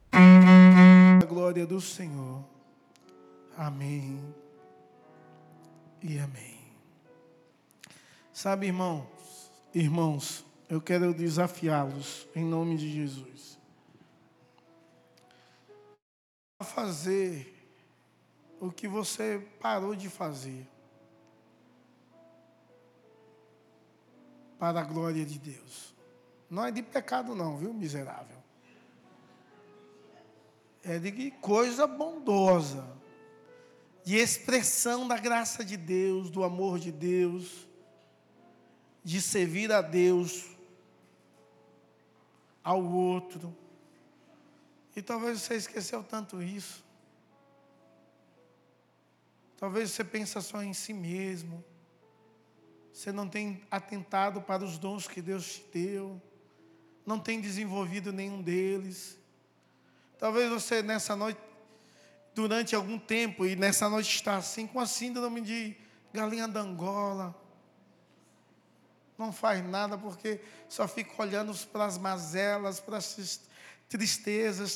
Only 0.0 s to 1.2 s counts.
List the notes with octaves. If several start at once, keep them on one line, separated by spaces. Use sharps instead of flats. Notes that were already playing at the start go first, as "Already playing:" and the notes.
F#3
F#3
F#3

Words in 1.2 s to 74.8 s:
a glória do Senhor. Amém e amém. Sabe, irmãos, irmãos, eu quero desafiá-los em nome de Jesus fazer o que você parou de fazer para a glória de Deus. Não é de pecado, não, viu, miserável? É de coisa bondosa, de expressão da graça de Deus, do amor de Deus, de servir a Deus, ao outro. E talvez você esqueceu tanto isso. Talvez você pense só em si mesmo. Você não tem atentado para os dons que Deus te deu não tem desenvolvido nenhum deles. Talvez você nessa noite, durante algum tempo, e nessa noite está assim, com a síndrome de galinha da Angola. Não faz nada porque só fica olhando para as mazelas, para as tristezas,